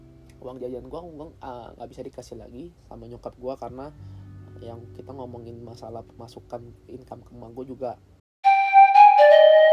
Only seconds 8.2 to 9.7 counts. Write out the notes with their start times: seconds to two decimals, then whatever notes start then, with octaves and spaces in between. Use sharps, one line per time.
8.44 G5
8.94 G#5
9.18 D5
9.30 D#5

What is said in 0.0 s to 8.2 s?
uang jajan gue ah, nggak uh, bisa dikasih lagi sama nyokap gue karena yang kita ngomongin masalah pemasukan income ke gue juga